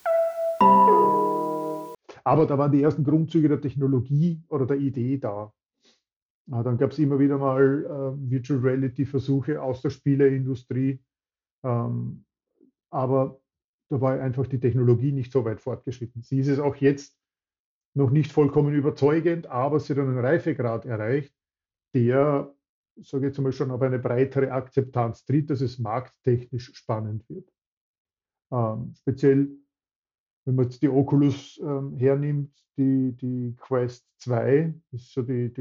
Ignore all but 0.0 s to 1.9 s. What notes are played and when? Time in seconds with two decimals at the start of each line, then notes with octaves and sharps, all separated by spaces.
0.06 E5
0.61 C3 G3 A5 B5
0.88 F4 G#4
1.01 D#3